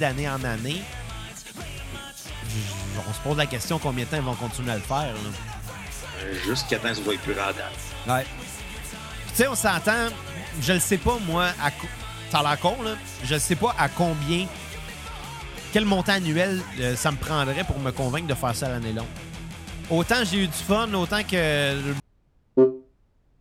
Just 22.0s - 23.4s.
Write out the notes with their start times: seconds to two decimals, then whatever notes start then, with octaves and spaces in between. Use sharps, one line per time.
22.57 C3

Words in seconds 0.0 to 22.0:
d'année en année, on se pose la question combien de temps ils vont continuer à le faire. Euh, Jusqu'à temps que ce soit plus rentable. Ouais. Tu sais, on s'entend, je le sais pas, moi, à, ça a l'air con, là, je sais pas à combien, quel montant annuel euh, ça me prendrait pour me convaincre de faire ça à l'année longue. Autant j'ai eu du fun, autant que